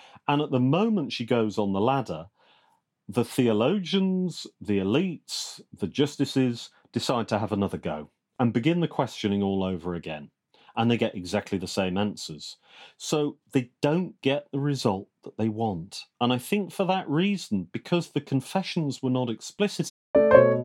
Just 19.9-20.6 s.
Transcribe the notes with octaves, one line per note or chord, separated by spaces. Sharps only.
A3 D5
C5
B2 C#5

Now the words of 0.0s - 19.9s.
And at the moment she goes on the ladder, the theologians, the elites, the justices decide to have another go and begin the questioning all over again. And they get exactly the same answers. So they don't get the result that they want. And I think for that reason, because the confessions were not explicit